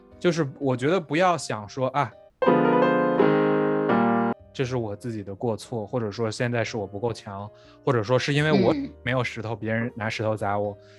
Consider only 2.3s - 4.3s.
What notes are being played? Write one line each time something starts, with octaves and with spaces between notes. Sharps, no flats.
C5
D3 F3 G#3 B3 B4
A#4
B4
C5
D#3 G#3 C4
A#2 G3 A#3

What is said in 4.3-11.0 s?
这是我自己的过错，或者说现在是我不够强，或者说是因为我没有石头，别人拿石头砸我。